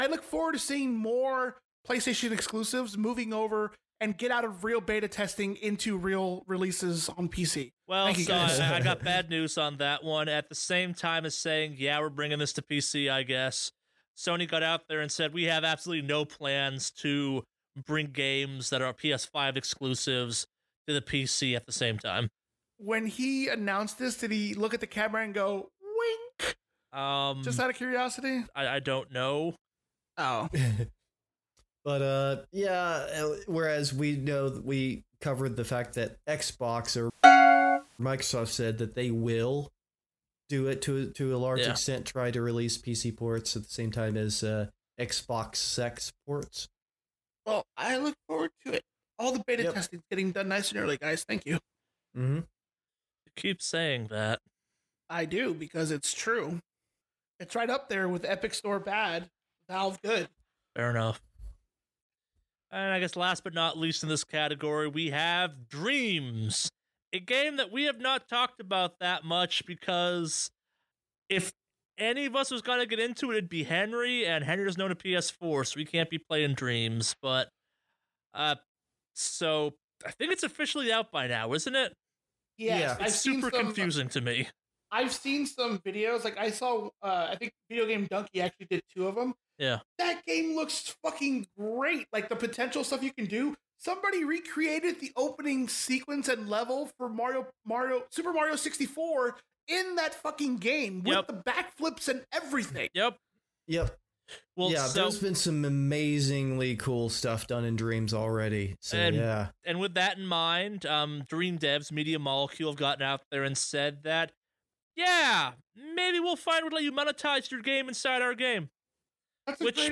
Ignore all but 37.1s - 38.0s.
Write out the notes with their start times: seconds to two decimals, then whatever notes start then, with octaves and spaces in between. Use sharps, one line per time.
37.24 C#4 F5 F#5